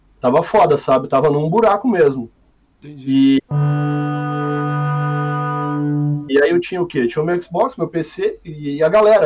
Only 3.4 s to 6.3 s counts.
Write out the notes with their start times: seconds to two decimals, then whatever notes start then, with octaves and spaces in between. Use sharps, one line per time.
3.51 D3 B3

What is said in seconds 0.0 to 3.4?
tava foda, sabe? Tava num buraco mesmo. Entendi.